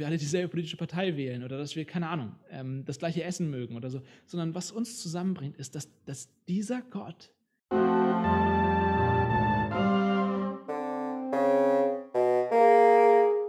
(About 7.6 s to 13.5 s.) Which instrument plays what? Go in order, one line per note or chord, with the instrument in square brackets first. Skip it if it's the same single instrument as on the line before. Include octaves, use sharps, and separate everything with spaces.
[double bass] F3 A3 [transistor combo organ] C4 F#4
[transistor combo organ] F2 G3 A5
[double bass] G2 A#2
[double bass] G#1 [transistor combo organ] D2 A5
[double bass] G3 C4 [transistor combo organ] F5
[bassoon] D3 [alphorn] C4
[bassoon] C#3
B2
[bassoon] A#3 [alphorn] G#4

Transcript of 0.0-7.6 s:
wir alle dieselbe politische Partei wählen oder dass wir, keine Ahnung, ähm, das gleiche Essen mögen oder so, sondern was uns zusammenbringt, ist, dass, dass dieser Gott